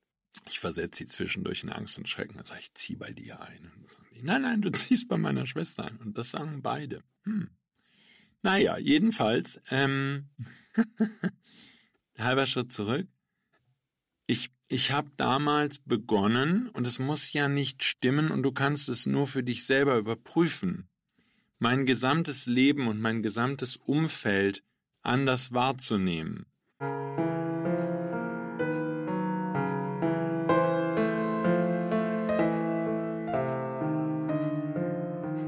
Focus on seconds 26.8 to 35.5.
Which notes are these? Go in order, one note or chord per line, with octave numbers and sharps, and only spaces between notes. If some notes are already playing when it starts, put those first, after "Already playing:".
Already playing: C#3 A#4
E3
F3
A#3
D#3 B4
F#3
C#3
E3
E3 C5
A3
F3
A3
D#5
E3 E5
A3
F5
C3 E5
D#3
D3 D#5
F3
D#3